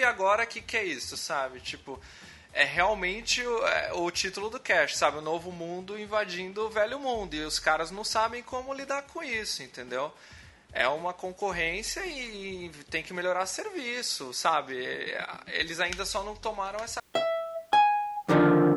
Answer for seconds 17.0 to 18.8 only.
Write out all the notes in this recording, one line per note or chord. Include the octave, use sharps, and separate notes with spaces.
E5
G#5
F2 D3 D#3 F3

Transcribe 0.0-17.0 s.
e agora o que, que é isso, sabe? Tipo, é realmente o, é, o título do cast, sabe? O novo mundo invadindo o velho mundo. E os caras não sabem como lidar com isso, entendeu? É uma concorrência e tem que melhorar serviço, sabe? Eles ainda só não tomaram essa